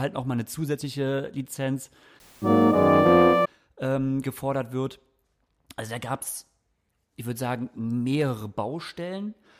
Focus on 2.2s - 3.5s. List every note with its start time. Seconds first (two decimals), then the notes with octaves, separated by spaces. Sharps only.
2.41 G#2 F#3 A#3 D5
2.72 F#2 D#3 G#3 B3 D5
3.02 F2 F3 B3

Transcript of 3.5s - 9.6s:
ähm, gefordert wird. Also da gab's, ich würde sagen, mehrere Baustellen.